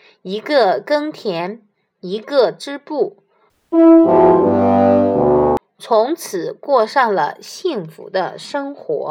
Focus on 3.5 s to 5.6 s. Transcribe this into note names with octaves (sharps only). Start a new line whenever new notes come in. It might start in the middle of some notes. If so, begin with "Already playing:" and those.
E4
E2 G#2 F3 E4 F#4 G4
G2 B3 D4
D2 B2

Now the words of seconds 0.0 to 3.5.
一个耕田，一个织布，